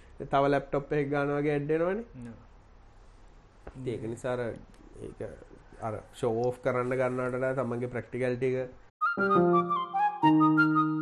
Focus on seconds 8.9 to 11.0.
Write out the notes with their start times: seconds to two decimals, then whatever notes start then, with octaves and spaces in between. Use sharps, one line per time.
9.02 D#6
9.06 F6
9.17 G3 G4 F6
9.29 D#6
9.35 F3 F4
9.53 D6
9.70 D6
9.76 C6
9.94 G5
10.00 G#5
10.23 D#3 D#4 A#5
10.40 D#6
10.58 F6
10.75 D#6